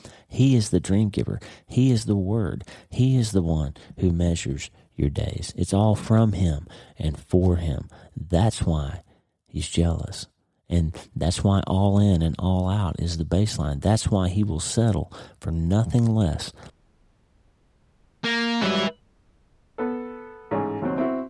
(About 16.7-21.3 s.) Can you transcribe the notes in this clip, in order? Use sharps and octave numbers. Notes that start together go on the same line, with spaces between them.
A#3
G#2 F#3 G3 B4 E5
B3 A4
A1 G#2
D#2 F#3 C4
C4 E4 F#4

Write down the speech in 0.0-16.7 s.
He is the dream giver. He is the word. He is the one who measures your days. It's all from him and for him. That's why he's jealous. And that's why all in and all out is the baseline. That's why he will settle for nothing less